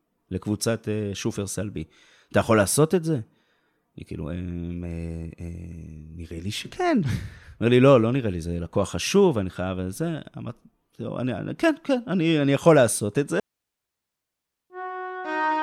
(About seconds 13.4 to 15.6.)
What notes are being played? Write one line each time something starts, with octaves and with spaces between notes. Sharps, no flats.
F#4
D#4